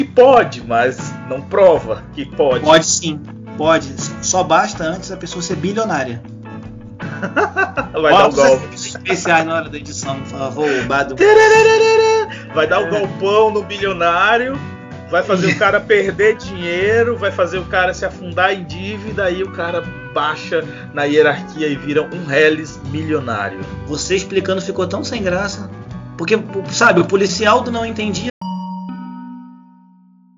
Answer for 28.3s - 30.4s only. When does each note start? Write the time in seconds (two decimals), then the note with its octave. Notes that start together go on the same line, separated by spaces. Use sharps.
28.41 F#3 A#5
28.89 B3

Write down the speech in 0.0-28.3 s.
pode, mas não prova que pode. Pode sim, pode. Só basta antes a pessoa ser bilionária. Vai Ó, dar o golpe. Especiais na hora da edição, por favor, Bado. Vai dar o golpão no bilionário, vai fazer o cara perder dinheiro, vai fazer o cara se afundar em dívida, aí o cara baixa na hierarquia e vira um Hellis milionário. Você explicando ficou tão sem graça. Porque, sabe, o policial do não entendi